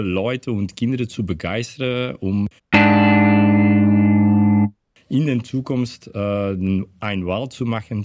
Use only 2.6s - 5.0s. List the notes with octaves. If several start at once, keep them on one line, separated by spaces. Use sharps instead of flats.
G#2 D4